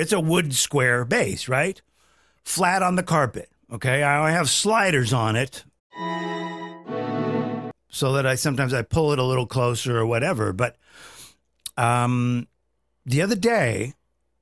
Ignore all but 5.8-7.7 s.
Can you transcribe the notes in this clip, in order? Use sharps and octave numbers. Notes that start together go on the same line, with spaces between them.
F3 E4 G#4 B5 A#6
A#2 D3 D#3 A3 B3 F#4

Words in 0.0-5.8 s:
It's a wood square base, right? Flat on the carpet. Okay, I have sliders on it